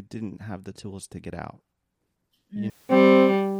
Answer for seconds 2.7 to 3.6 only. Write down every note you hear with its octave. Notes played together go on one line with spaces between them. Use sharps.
G3 C4